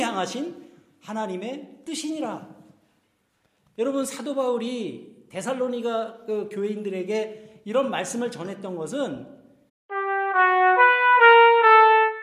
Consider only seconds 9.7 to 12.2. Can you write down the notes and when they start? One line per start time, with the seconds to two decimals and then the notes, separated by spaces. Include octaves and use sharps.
9.90 G4
10.33 F#4
10.76 B4
11.19 A#4
11.62 A4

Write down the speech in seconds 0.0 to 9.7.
향하신 하나님의 뜻이니라. 여러분 사도 바울이 데살로니가 그 교인들에게 이런 말씀을 전했던 것은